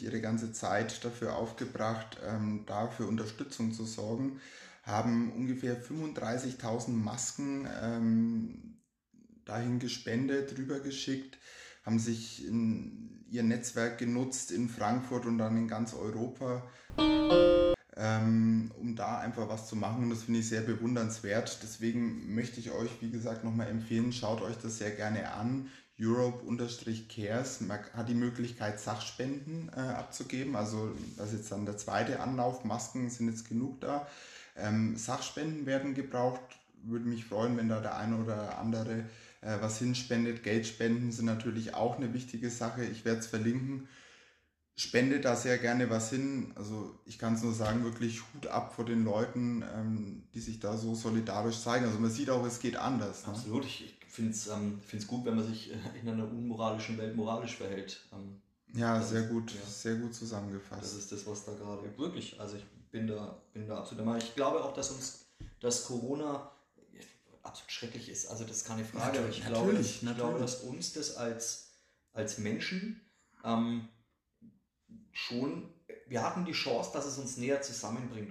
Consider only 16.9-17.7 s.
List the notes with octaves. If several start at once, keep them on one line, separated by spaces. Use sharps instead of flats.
D4 D#4
F3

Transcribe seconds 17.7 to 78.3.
ähm, um da einfach was zu machen. Und das finde ich sehr bewundernswert. Deswegen möchte ich euch, wie gesagt, nochmal empfehlen, schaut euch das sehr gerne an. Europe-Cares hat die Möglichkeit, Sachspenden äh, abzugeben. Also das ist jetzt dann der zweite Anlauf. Masken sind jetzt genug da. Ähm, Sachspenden werden gebraucht. Würde mich freuen, wenn da der eine oder andere äh, was hinspendet. Geldspenden sind natürlich auch eine wichtige Sache. Ich werde es verlinken spende da sehr gerne was hin. Also ich kann es nur sagen, wirklich Hut ab vor den Leuten, ähm, die sich da so solidarisch zeigen. Also man sieht auch, es geht anders. Ne? Absolut. Ich, ich finde es ähm, gut, wenn man sich äh, in einer unmoralischen Welt moralisch verhält. Ähm, ja, sehr ist, gut, ja. sehr gut zusammengefasst. Das ist das, was da gerade wirklich. Also ich bin da, bin da absolut der Meinung. Ich glaube auch, dass uns, dass Corona absolut schrecklich ist. Also das ist keine Frage. Natürlich, aber ich glaube, dass, ich glaube, dass uns das als als Menschen ähm, schon, wir hatten die Chance, dass es uns näher zusammenbringt.